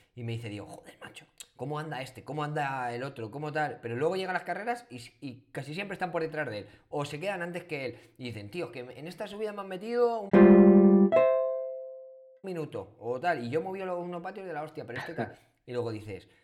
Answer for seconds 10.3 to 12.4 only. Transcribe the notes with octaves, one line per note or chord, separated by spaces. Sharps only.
G3 G#3 F4 C5
C5 E5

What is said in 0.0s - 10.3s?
y me dice, digo, joder, macho, ¿cómo anda este? ¿Cómo anda el otro? ¿Cómo tal? Pero luego llegan las carreras y, casi siempre están por detrás de él, o se quedan antes que él, y dicen, tío, que en esta subida me han metido un